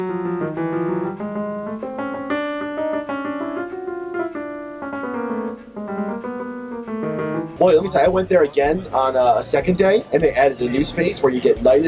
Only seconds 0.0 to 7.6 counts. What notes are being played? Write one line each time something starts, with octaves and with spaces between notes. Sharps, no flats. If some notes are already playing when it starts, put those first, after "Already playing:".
Already playing: F#3
F3
F3
D#3
E3
F3
F#3
G3
G#3
G#3
A3
C4
C#4
C#4
D4
D4
D#4
D4
C#4
D4
E4
F4
F#4
F4
F4
E4
D4
C#4
C#4
B3
A#3
A3
G#3
G3
G#3
A#3
B3
B3
A#3
A3
D#3
D#3
E3